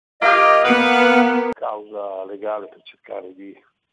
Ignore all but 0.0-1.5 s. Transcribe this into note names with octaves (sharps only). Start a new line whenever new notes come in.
A#3 F4 G4 D#5
B3 B4 F5 F#5